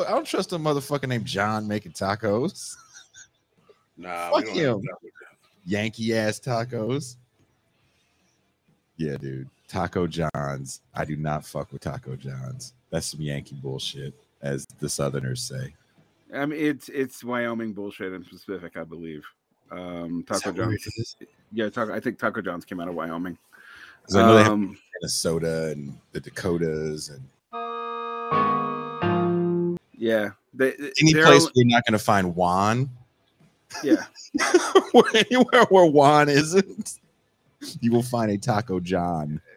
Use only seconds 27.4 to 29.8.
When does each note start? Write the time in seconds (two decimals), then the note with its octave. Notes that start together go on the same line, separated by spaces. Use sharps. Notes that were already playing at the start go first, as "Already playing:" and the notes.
27.53 A#3 D#6
28.31 D#3 G#3 B3 C#6
29.02 G#2 F3 F4